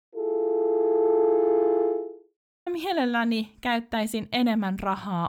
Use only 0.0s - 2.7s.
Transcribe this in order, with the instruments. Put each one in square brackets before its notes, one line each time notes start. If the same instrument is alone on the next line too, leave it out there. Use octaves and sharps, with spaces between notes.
[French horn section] E4 F4 G#4 A4